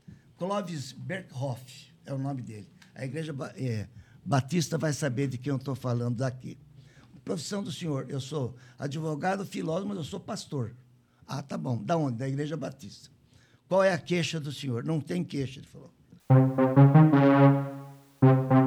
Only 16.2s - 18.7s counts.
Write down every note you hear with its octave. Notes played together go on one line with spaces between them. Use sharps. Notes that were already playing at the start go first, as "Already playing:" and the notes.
C3
C3
C#3
D#3
C#3
C3
C3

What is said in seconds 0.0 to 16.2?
Clóvis Berghoff é o nome dele. A igreja é, Batista vai saber de quem eu estou falando daqui. Profissão do senhor, eu sou advogado, filósofo, mas eu sou pastor. Ah, tá bom. Da onde? Da igreja Batista. Qual é a queixa do senhor? Não tem queixa, ele falou.